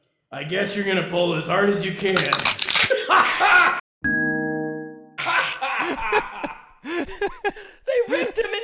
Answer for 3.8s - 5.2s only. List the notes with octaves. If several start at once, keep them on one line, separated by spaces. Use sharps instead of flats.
D#3 A3 B3 D4 G#6